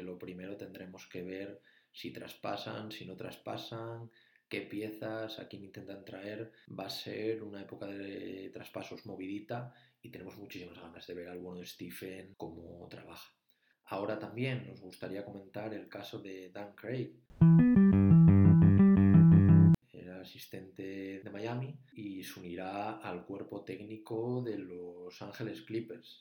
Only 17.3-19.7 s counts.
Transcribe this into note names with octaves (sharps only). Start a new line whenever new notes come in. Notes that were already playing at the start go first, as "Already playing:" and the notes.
E3
B3
G3
G2
E3
G2
E3
G2
G3
G2
E3
G2
E3